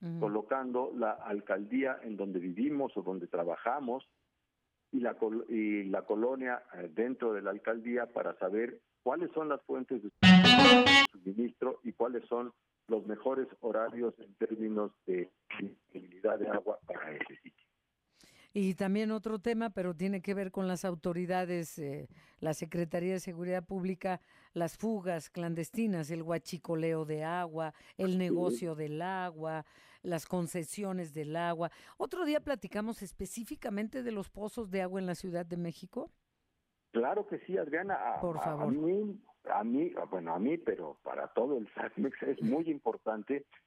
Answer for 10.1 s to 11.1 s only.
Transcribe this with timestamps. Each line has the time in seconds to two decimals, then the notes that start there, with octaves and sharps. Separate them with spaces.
10.23 F#3
10.45 B3
10.59 C#4
10.64 B3
10.86 C#4